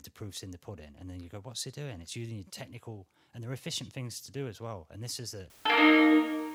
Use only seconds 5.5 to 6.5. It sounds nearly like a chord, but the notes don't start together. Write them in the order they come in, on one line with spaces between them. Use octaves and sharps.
A4 A#3 A#4 D#4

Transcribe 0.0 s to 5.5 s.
The proof's in the pudding, and then you go, "What's he doing?" It's using technical, and they're efficient things to do as well. And this is a,